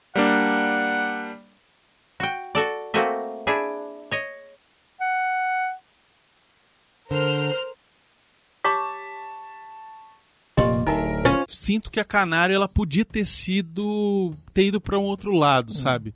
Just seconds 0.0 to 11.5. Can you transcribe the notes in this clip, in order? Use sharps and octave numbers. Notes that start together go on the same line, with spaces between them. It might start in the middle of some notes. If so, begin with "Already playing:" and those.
G3 A#3 D4 F#5
F#4 G5
F#4 A4 D5
A3 A#3 C4 F#4 D#5 E5
D4 E4 G#4
C#5 D#5
F#5
D3 A#4 C5 F6
G4 C#5 A5 C#6 D6 B6
F1 A#2 A#3 G4 D#5 C6
D1 D#4 A#4 E5 G#5
C#4 F4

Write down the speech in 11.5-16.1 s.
sinto que a Canário ela podia ter sido ter ido pra um outro lado, sabe?